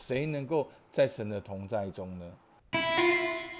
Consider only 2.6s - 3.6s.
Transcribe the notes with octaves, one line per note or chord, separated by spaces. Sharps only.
E4
F4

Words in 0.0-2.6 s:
谁能够在神的同在中呢？”